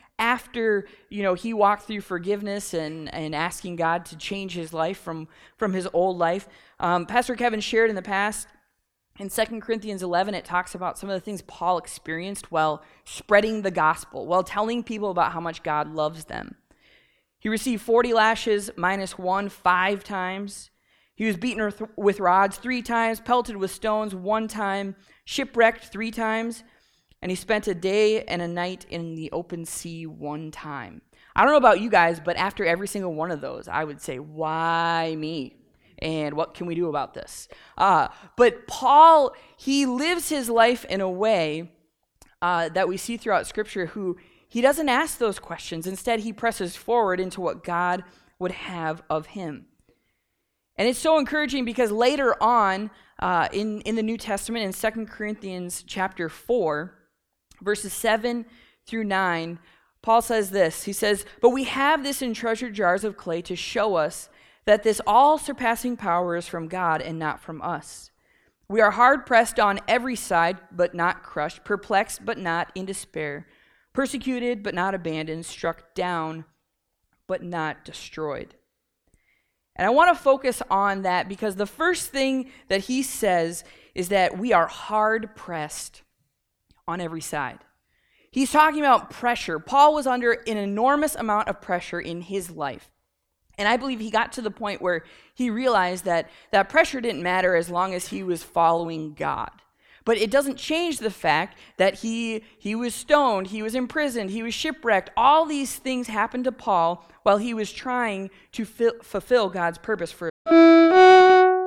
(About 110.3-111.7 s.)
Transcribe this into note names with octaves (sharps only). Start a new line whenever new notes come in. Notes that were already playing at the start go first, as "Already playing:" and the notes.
E4
F#4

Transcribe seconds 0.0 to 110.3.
after you know he walked through forgiveness and, and asking god to change his life from from his old life um, pastor kevin shared in the past in 2 Corinthians 11, it talks about some of the things Paul experienced while spreading the gospel, while telling people about how much God loves them. He received 40 lashes minus one five times. He was beaten with rods three times, pelted with stones one time, shipwrecked three times, and he spent a day and a night in the open sea one time. I don't know about you guys, but after every single one of those, I would say, Why me? And what can we do about this? Uh, but Paul, he lives his life in a way uh, that we see throughout Scripture, who he doesn't ask those questions. Instead, he presses forward into what God would have of him. And it's so encouraging because later on uh, in, in the New Testament, in 2 Corinthians chapter 4, verses 7 through 9, Paul says this. He says, But we have this in treasure jars of clay to show us that this all surpassing power is from God and not from us. We are hard pressed on every side, but not crushed, perplexed, but not in despair, persecuted, but not abandoned, struck down, but not destroyed. And I want to focus on that because the first thing that he says is that we are hard pressed on every side. He's talking about pressure. Paul was under an enormous amount of pressure in his life. And I believe he got to the point where he realized that that pressure didn't matter as long as he was following God. But it doesn't change the fact that he, he was stoned, he was imprisoned, he was shipwrecked. All these things happened to Paul while he was trying to fulfill God's purpose for